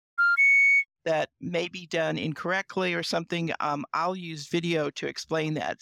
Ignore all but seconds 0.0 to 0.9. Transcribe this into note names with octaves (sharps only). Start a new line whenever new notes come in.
F6
C#7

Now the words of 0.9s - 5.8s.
that may be done incorrectly or something, um, I'll use video to explain that.